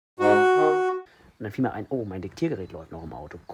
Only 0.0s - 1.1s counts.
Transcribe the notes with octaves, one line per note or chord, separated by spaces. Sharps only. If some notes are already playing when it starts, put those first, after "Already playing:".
G#2 F#4
D#3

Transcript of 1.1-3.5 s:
Und dann fiel mir ein, oh, mein Diktiergerät läuft noch im Auto.